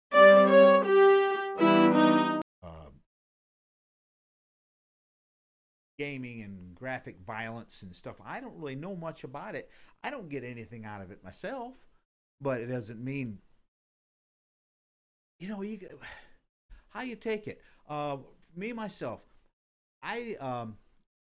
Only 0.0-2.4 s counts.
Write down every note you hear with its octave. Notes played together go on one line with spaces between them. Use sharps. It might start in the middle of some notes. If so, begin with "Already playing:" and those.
G3 C4 D5
C#5
G4
E3 G3 B3 D4 E4
D#4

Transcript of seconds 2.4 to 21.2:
uh, gaming and graphic violence and stuff. I don't really know much about it. I don't get anything out of it myself, but it doesn't mean you know you how you take it. Uh, me myself, I um,